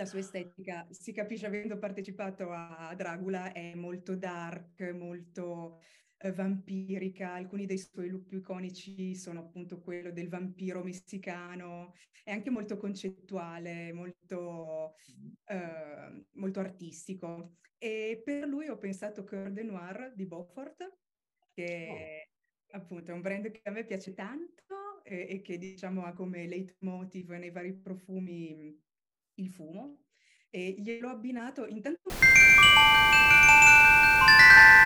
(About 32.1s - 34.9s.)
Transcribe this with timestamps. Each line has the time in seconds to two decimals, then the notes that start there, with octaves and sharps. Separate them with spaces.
32.22 G6 C7
32.36 D7
32.40 G6
32.50 D7
32.58 D6 F#7
32.76 A5 F#7
32.95 G6
33.13 G6 E7
33.30 F#6 D7
33.43 D7
33.49 A5 E7
33.62 E7
33.67 F#6 D7
33.85 G6
34.03 G6
34.21 C6
34.28 A6
34.39 F#6 B6
34.50 G6
34.57 A5 A6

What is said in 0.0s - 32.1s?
sua estetica, si capisce avendo partecipato a Dracula, è molto dark, molto eh, vampirica. Alcuni dei suoi look più iconici sono appunto quello del vampiro messicano, è anche molto concettuale, molto, eh, molto artistico. E per lui ho pensato Coeur de Noir di Beaufort, che oh. appunto è un brand che a me piace tanto e, e che diciamo ha come leitmotiv nei vari profumi il fumo e gliel'ho abbinato intanto